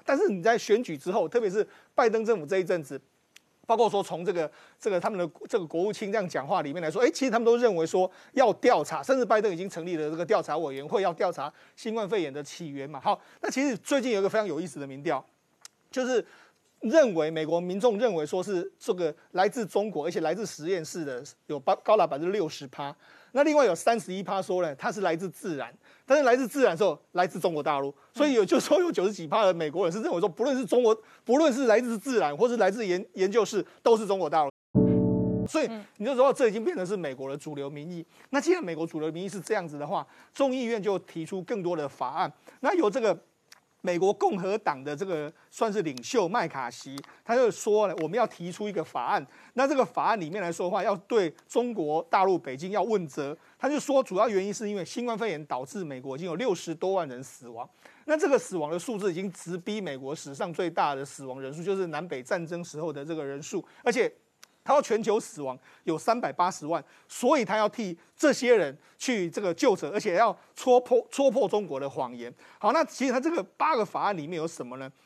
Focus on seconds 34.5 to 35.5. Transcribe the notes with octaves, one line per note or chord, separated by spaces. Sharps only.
B1 A2 F#3 A3 D4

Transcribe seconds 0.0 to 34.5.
但是你在选举之后，特别是拜登政府这一阵子。包括说从这个这个他们的这个国务卿这样讲话里面来说，哎，其实他们都认为说要调查，甚至拜登已经成立了这个调查委员会，要调查新冠肺炎的起源嘛。好，那其实最近有一个非常有意思的民调，就是认为美国民众认为说是这个来自中国，而且来自实验室的有高高达百分之六十趴。那另外有三十一趴说呢，它是来自自然，但是来自自然之后来自中国大陆，所以有就说有九十几趴的美国人是认为说，不论是中国，不论是来自自然或是来自研研究室，都是中国大陆。